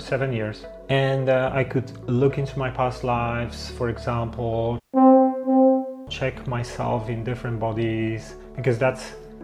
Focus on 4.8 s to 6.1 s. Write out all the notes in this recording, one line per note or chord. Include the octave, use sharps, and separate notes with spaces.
C4
C4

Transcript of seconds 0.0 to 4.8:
seven years. And uh, I could look into my past lives, for example,